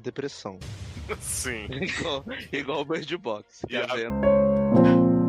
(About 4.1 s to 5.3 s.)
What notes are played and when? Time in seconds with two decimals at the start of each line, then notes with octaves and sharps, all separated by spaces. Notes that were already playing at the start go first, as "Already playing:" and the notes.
Already playing: C#2 C5
4.23 C#5
4.72 A#2 F3 C4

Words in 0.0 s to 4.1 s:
a depressão. sim. igual, igual o Bird Box. E a venda